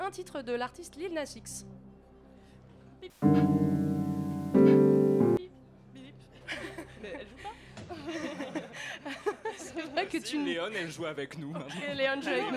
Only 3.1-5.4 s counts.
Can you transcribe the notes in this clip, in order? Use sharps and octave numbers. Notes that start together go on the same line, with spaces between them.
F#2 D3 D#3 G3
D3 G3 A3 C4
A#2